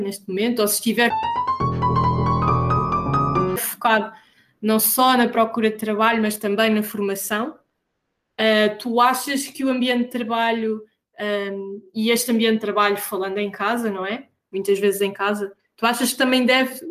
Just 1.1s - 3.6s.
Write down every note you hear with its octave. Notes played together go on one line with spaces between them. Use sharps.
A5
A#5
B5
C6
E1 C#6
B5
E1
C6
B5
E1
C#6
D#6
E1 D6
D#6
E1
D6
C#3
D#6
F#3 D6